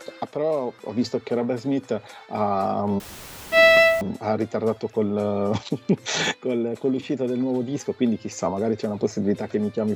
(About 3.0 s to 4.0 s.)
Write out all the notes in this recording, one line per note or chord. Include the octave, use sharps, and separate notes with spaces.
E5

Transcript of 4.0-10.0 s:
ha ritardato col, col, con l'uscita del nuovo disco, quindi chissà, magari c'è una possibilità che mi chiami